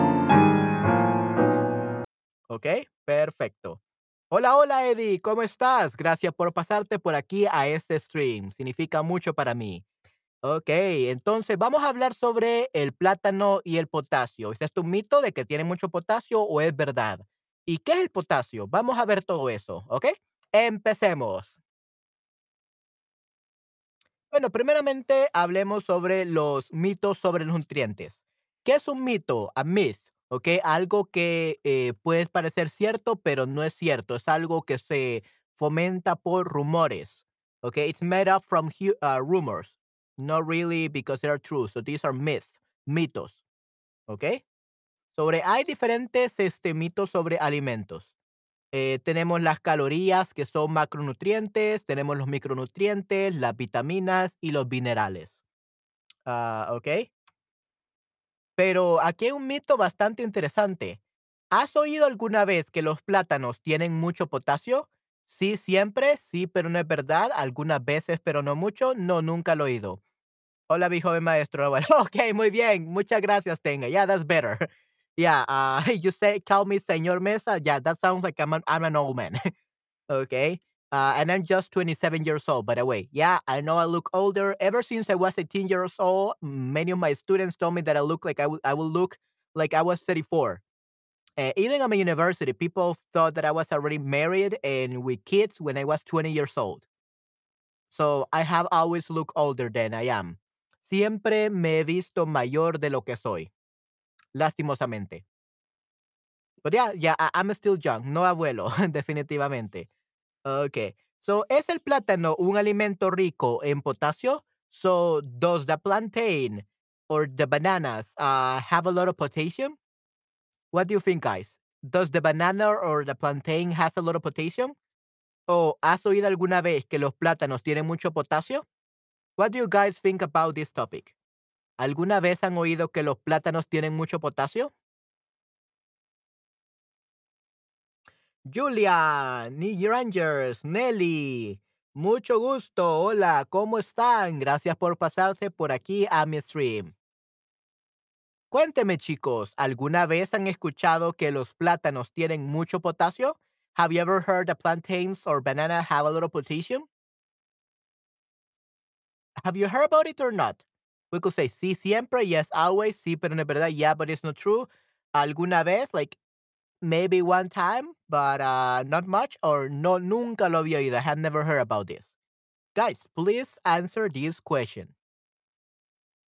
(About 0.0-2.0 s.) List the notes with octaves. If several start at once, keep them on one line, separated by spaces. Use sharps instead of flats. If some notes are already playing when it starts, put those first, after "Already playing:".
Already playing: F#2 D3 F3 A#3 A5
G#2 D#3 G3 G#5
A2 F3 A#3
A#2 F#3 B3 D#4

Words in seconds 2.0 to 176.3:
¿Ok? Perfecto. Hola, hola Eddie, ¿cómo estás? Gracias por pasarte por aquí a este stream. Significa mucho para mí. Ok, entonces vamos a hablar sobre el plátano y el potasio. ¿Es esto un mito de que tiene mucho potasio o es verdad? ¿Y qué es el potasio? Vamos a ver todo eso, ¿ok? Empecemos. Bueno, primeramente hablemos sobre los mitos sobre los nutrientes. ¿Qué es un mito? A myth, ¿ok? Algo que eh, puede parecer cierto, pero no es cierto. Es algo que se fomenta por rumores, ¿ok? It's made up from uh, rumors, not really because they are true. So these are myths, mitos, ¿ok? Sobre, hay diferentes este, mitos sobre alimentos. Eh, tenemos las calorías, que son macronutrientes, tenemos los micronutrientes, las vitaminas y los minerales. Ah, ¿Ok? Pero aquí hay un mito bastante interesante. ¿Has oído alguna vez que los plátanos tienen mucho potasio? Sí, siempre, sí, pero no es verdad. Algunas veces, pero no mucho. No, nunca lo he oído. Hola, mi joven maestro. Bueno, ok, muy bien. Muchas gracias, Tenga. Yeah, that's better. Yeah, uh, you say, call me Señor Mesa. Yeah, that sounds like I'm an, I'm an old man. okay. Uh, and I'm just 27 years old, by the way. Yeah, I know I look older. Ever since I was 18 years old, many of my students told me that I look like I will look like I was 34. Uh, even at my university, people thought that I was already married and with kids when I was 20 years old. So I have always looked older than I am. Siempre me he visto mayor de lo que soy lastimosamente. But yeah, yeah, I, I'm still young, no abuelo, definitivamente. Okay. So, ¿es el plátano un alimento rico en potasio? So, does the plantain or the bananas uh, have a lot of potassium? What do you think, guys? Does the banana or the plantain has a lot of potassium? ¿O has oído alguna vez que los plátanos tienen mucho potasio? What do you guys think about this topic? ¿Alguna vez han oído que los plátanos tienen mucho potasio? Julia, New Rangers, Nelly, mucho gusto. Hola, ¿cómo están? Gracias por pasarse por aquí a mi stream. Cuénteme, chicos, ¿alguna vez han escuchado que los plátanos tienen mucho potasio? Have you ever heard that plantains or banana have a little potassium? Have you heard about it or not? We could say sí siempre, yes always, sí, pero no es verdad, yeah, but it's not true. ¿Alguna vez? Like, maybe one time, but uh, not much, or no, nunca lo había oído. I have never heard about this. Guys, please answer this question.